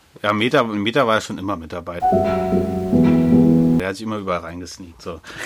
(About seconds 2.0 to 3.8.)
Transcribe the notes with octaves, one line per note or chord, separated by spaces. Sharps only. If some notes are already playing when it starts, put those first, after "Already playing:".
F#5
F#2 E5
F#2
E2
E2